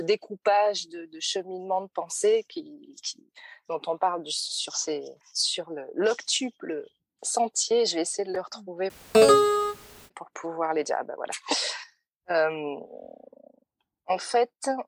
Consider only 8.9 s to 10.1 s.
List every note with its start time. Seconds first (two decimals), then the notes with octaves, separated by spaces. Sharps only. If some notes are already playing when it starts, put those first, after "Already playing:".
9.15 A3
9.22 C#4
9.29 G#4